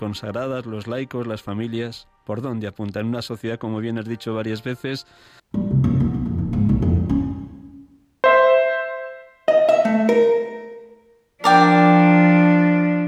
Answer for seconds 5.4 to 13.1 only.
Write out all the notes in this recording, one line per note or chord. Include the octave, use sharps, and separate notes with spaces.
G3
C3
F#2
B3
A#1
F2
D#1
G#2
B1
F2
G3
C#4
C5 E5
D#5
E5
A3
A#4
F3 D4 A#4 D5 G5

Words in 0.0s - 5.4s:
consagradas, los laicos, las familias, por dónde apuntan una sociedad, como bien has dicho varias veces,